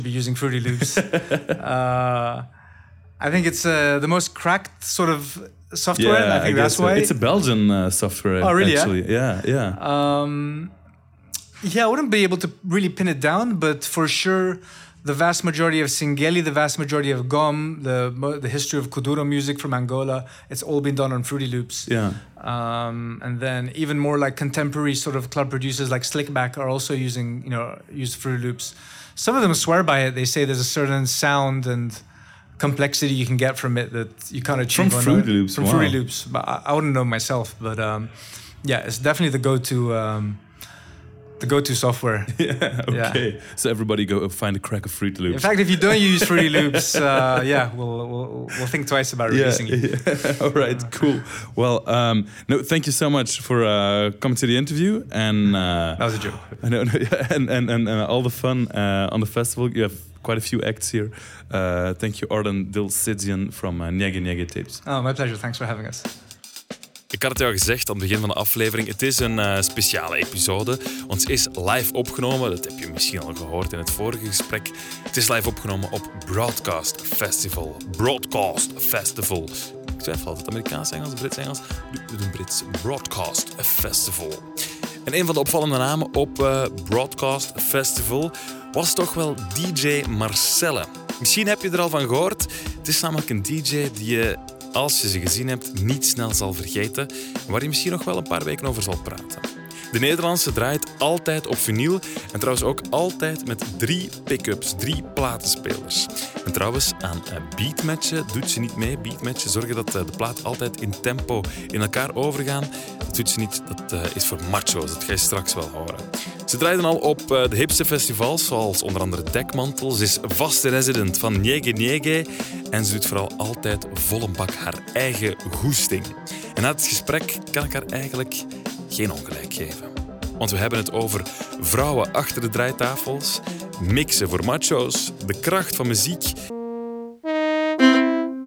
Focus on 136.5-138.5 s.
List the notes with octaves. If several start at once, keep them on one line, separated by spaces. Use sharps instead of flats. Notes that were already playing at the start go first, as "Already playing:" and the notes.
Already playing: A#3
D#4
C4 E4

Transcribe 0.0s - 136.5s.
be using Fruity Loops. uh, I think it's uh, the most cracked sort of software. and I think guess that's so. why it's a Belgian uh, software. Oh, really, yeah? Yeah, yeah. Um, yeah, I wouldn't be able to really pin it down, but for sure, the vast majority of Singeli, the vast majority of Gom, the the history of Kuduro music from Angola, it's all been done on Fruity Loops. yeah. Um, and then even more like contemporary sort of club producers like Slickback are also using, you know, use Fruity Loops. Some of them swear by it. They say there's a certain sound and complexity you can get from it that you can't achieve From Fruity Loops, From wow. Fruity Loops, but I, I wouldn't know myself. But um, yeah, it's definitely the go-to, um, the go-to software. Yeah, okay. So everybody go find a crack of Fruity Loops. In fact, if you don't use Fruity Loops, uh, yeah, we'll, we'll we'll think twice about releasing it. yeah. All right, cool. Well, um, no, thank you so much for uh, coming to the interview and uh, That was a joke. No, and and and uh, all the fun uh, on the festival. You have quite a few acts here. Uh, thank you, Arden Dilsidzian from uh, Nyege Nyege Tapes. Oh, my pleasure. Thanks for having us. Ik had het jou gezegd aan het begin van de aflevering. Het is een eh, speciale episode. Ons is live opgenomen. Dat heb je misschien al gehoord in het vorige gesprek. Het is live opgenomen op Broadcast Festival. Broadcast Festival. Ik twijfel altijd Amerikaans Engels, Brits Engels. We doen Brits. Broadcast Festival. En een van de opvallende namen op eh, Broadcast Festival was toch wel DJ Marcelle. Misschien heb je er al van gehoord. Het is namelijk een DJ die je als je ze gezien hebt, niet snel zal vergeten en waar je misschien nog wel een paar weken over zal praten. De Nederlandse draait altijd op vinyl en trouwens ook altijd met drie pick-ups, drie platenspelers. En trouwens, aan eh, beatmatchen doet ze niet mee. Beatmatchen zorgen dat eh, de plaat altijd in tempo in elkaar overgaan. Dat doet ze niet, dat eh, is voor macho's, dat ga je straks wel horen. Ze draaiden al op de hipste festivals, zoals onder andere Dekmantel. Ze is vaste resident van Niege Niege en ze doet vooral altijd vol een bak haar eigen goesting. En na het gesprek kan ik haar eigenlijk geen ongelijk geven. Want we hebben het over vrouwen achter de draaitafels, mixen voor macho's, de kracht van muziek